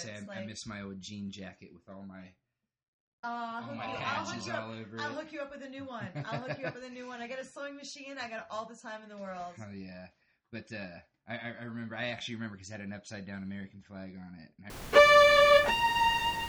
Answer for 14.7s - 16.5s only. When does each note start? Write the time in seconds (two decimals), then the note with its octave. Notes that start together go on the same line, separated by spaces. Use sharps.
14.94 D5
15.69 A#5